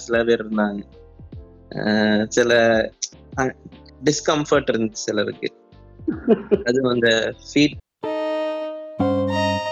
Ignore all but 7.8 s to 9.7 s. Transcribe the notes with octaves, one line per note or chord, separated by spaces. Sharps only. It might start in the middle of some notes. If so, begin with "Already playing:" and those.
D#4 A4
G2 C#4 C5 F#5
D#5 A#5